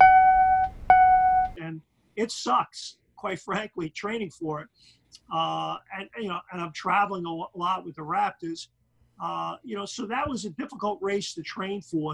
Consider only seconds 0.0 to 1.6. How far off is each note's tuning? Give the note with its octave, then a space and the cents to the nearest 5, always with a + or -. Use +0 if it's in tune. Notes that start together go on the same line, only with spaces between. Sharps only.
F#5 +25
F#5 +5